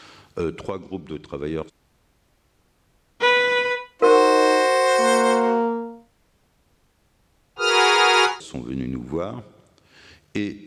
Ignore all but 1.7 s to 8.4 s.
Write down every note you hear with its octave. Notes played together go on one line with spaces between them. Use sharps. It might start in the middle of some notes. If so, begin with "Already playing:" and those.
B4
D#4 F#4 A#4 C5
A#3
F#4 G#4 A#4 B4 D#6 F6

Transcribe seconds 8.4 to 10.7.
sont venus nous voir. Et